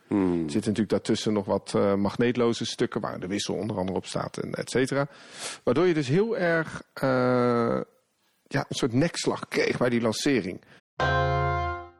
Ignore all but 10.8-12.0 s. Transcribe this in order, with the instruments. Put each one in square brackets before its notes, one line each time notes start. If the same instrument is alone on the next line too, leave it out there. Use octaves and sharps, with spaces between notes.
[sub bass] E2 [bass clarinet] C#3 [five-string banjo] C4 [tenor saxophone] F4